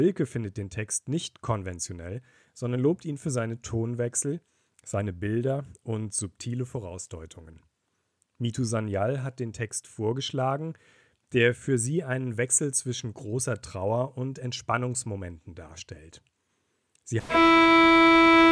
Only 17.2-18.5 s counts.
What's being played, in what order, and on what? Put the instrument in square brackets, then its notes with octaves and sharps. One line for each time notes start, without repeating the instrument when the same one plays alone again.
[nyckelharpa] E4